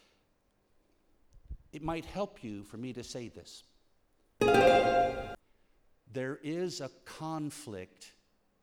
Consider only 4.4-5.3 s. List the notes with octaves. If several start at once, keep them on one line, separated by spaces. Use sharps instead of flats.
G#4
F5
G4
C5
F5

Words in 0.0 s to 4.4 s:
It might help you for me to say this.